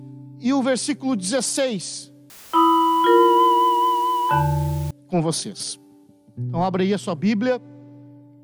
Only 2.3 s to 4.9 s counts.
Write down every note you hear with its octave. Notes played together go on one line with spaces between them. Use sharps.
E4 B5 D#6
F4 A#4
E2 D3 A5